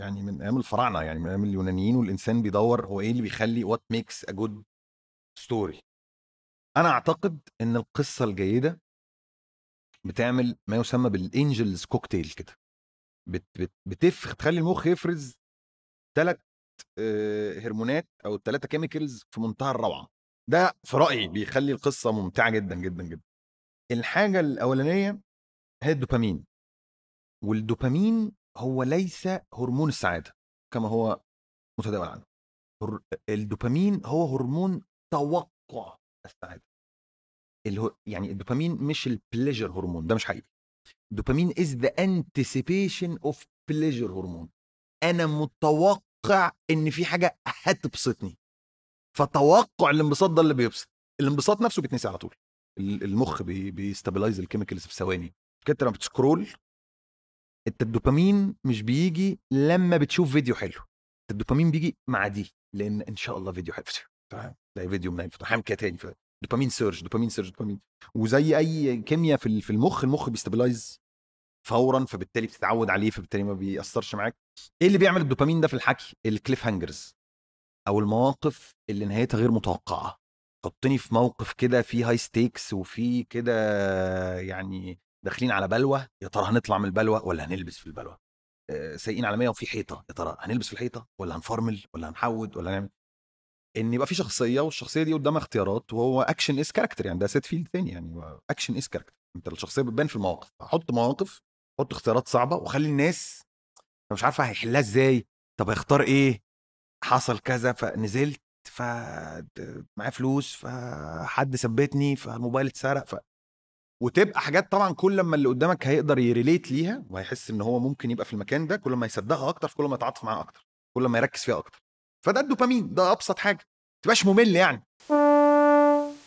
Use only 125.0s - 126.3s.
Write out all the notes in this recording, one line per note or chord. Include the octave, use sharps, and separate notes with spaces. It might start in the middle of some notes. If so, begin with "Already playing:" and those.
D4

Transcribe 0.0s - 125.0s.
يعني من أيام الفراعنة يعني من أيام اليونانيين والإنسان بيدور هو إيه اللي بيخلي what makes a good story أنا أعتقد إن القصة الجيدة بتعمل ما يسمى بال angel's cocktail كده. بت... بت... بتف تخلي المخ يفرز ثلاث هرمونات أو الثلاثه chemicals في منتهى الروعة. ده في رأيي بيخلي القصة ممتعة جدا جدا جدا. الحاجة الأولانية هي ال dopamine. وال dopamine هو ليس هرمون السعادة كما هو متداول عنه. الدوبامين هو هرمون توقع السعادة. اللي يعني الدوبامين مش ال pleasure hormone ده مش حقيقي. ال dopamine is the anticipation of pleasure hormone. أنا متوقع إن في حاجة هتبسطني. فتوقع الانبساط ده اللي بيبسط. الانبساط نفسه بيتنسي على طول. المخ بي stabilize ال chemicals في ثواني. كده لما بت scroll انت الدوبامين مش بيجي لما بتشوف فيديو حلو. الدوبامين بيجي مع دي لأن إن شاء الله فيديو حلو. تلاقي فيديو من هعمل كده تاني. dopamine surge dopamine surge dopamine. وزي أي كيمياء في في المخ المخ بي stabilize فورا فبالتالي بتتعود عليه فبالتالي ما بيأثرش معاك. إيه اللي بيعمل الدوبامين ده في الحكي؟ ال cliffhangers أو المواقف اللي نهايتها غير متوقعة. حطني في موقف كده فيه high stakes وفي كده يعني داخلين على بلوة يا ترى هنطلع من البلوة ولا هنلبس في البلوة؟ آه، سايقين على 100 وفي حيطة يا ترى هنلبس في الحيطة ولا هنفرمل ولا هنحود ولا هنعمل؟ إن يبقى في شخصية والشخصية دي قدامها اختيارات وهو action is character يعني ده سيد فيلد تاني يعني action is character أنت الشخصية بتبان في المواقف حط مواقف حط اختيارات صعبة وخلي الناس مش عارفه هيحلها إزاي طب هيختار إيه؟ حصل كذا فنزلت ف معايا فلوس فحد ثبتني فالموبايل اتسرق ف وتبقى حاجات طبعا كل لما اللي قدامك هيقدر يريليت ليها وهيحس إن هو ممكن يبقى في المكان ده كل ما يصدقها أكتر كل ما يتعاطف معاها أكتر كل ما يركز فيها أكتر. فده الدوبامين ده أبسط حاجة. ما تبقاش ممل يعني.